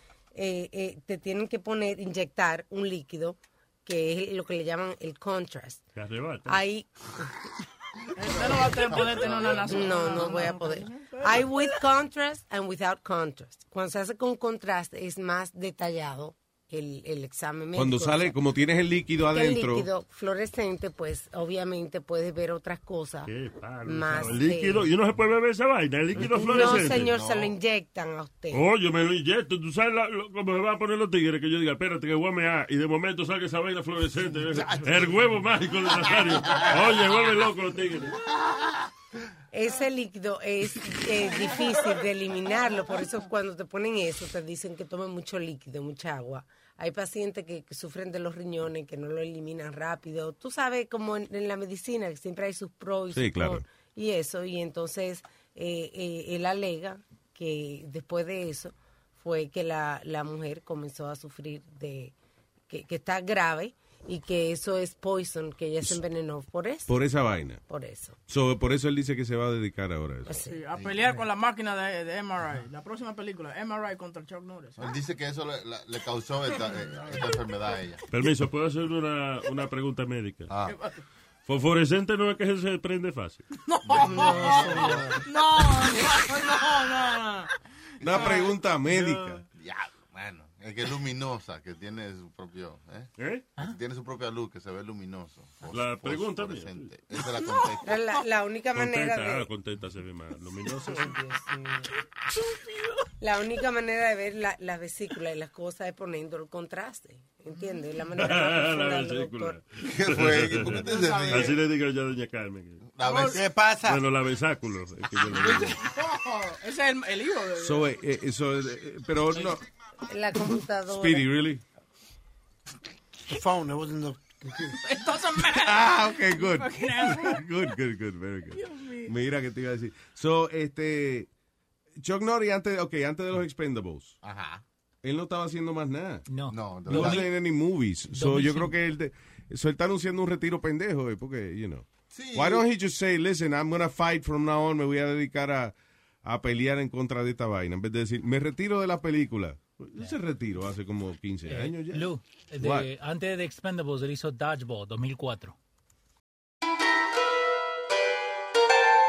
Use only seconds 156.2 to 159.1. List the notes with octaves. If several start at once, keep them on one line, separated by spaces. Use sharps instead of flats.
E4
E4 G4 C#5 A#5
B4 E5 F5
G4 G#4 B4 D5
A#4 F5 A#5
C5 G5 A5